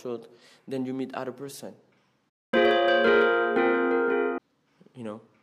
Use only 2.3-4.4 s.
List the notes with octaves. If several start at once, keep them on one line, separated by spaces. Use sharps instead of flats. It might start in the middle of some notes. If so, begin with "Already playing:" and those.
A#3 F4 G#4 C5
C#5
C5
C5
A#3 F4 G#4 A#4
C5
C4 F4 G#4 A#4
C5
A#4
C4 F4 G#4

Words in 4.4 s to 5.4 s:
you know,